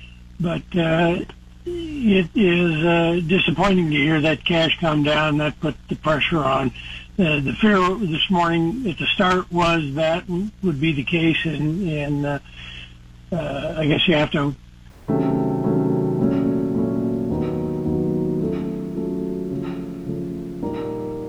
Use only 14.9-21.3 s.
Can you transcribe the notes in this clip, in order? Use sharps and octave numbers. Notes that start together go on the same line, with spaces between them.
C3 D#3 F#3 A3 C#4
C3 D#3 F#3 A3 C#4
A#2 F#3 A3 C#4
A#2 F#3 A3 C#4
D#2 D#3 F#3 B3 D#4
D#2 D#3 F#3 B3 D#4
F#3 A3 C#4 F4 A4
F#3 A3 C#4 F4 A4
C#3 F3 A3
C#3 F3 A3
A#2 G3 A#3 D#4